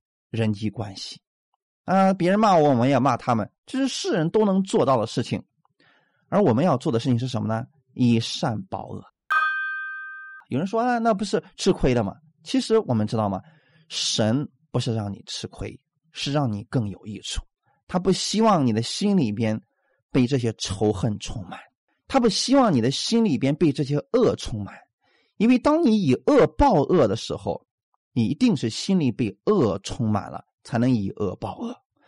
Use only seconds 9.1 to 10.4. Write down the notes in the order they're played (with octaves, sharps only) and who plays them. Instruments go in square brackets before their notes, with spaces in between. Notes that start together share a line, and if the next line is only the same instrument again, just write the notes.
[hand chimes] D#6 G6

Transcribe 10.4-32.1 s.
有人说啊，那不是吃亏的吗？其实我们知道吗？神不是让你吃亏，是让你更有益处。他不希望你的心里边被这些仇恨充满，他不希望你的心里边被这些恶充满，因为当你以恶报恶的时候，你一定是心里被恶充满了，才能以恶报恶，